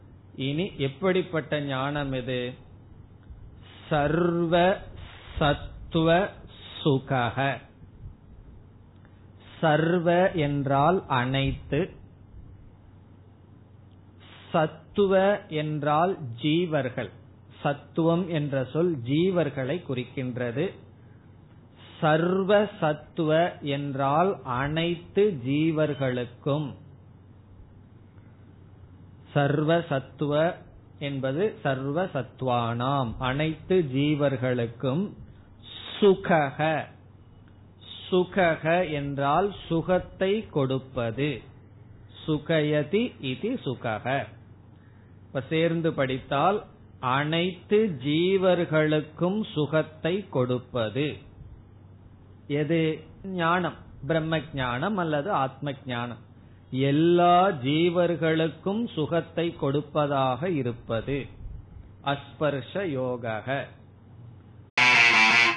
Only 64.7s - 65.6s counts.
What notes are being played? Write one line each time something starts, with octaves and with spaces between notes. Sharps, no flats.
B2
A#2
A2
A#2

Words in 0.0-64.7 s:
இனி எப்படிப்பட்ட ஞானம் இது? சர்வ சத்துவ சுகக சர்வ என்றால் அனைத்து. சத்துவ என்றால் ஜீவர்கள். சத்துவம் என்ற சொல் ஜீவர்களை குறிக்கின்றது. சர்வ சத்துவ என்றால் அனைத்து ஜீவர்களுக்கும். சர்வ சத்துவ என்பது சர்வ சத்வானாம் அனைத்து ஜீவர்களுக்கும் சுகக சுகக என்றால் சுகத்தை கொடுப்பது. சுகயதி இது சுகக இப்ப சேர்ந்து படித்தால் அனைத்து ஜீவர்களுக்கும் சுகத்தை கொடுப்பது. எது? ஞானம். பிரம்ம ஞானம் அல்லது ஆத்ம ஞானம் எல்லா ஜீவர்களுக்கும் சுகத்தை கொடுப்பதாக இருப்பது. அஸ்பர்ஷ யோக